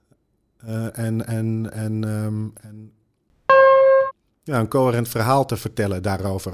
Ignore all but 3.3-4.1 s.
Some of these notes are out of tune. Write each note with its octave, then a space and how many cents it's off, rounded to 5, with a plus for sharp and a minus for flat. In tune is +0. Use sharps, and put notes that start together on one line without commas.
C5 +40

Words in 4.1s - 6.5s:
ja, een coherent verhaal te vertellen daarover.